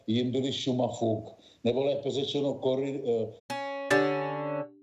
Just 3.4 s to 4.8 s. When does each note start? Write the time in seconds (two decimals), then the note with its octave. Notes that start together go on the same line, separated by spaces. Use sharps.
3.50 C#4
3.90 D3 C#4 D4 G4 A6